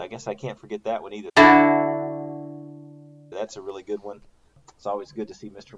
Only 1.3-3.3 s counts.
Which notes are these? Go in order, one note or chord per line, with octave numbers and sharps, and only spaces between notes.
D3 D4 E4 F#4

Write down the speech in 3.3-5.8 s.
That's a really good one. It's always good to see Mr.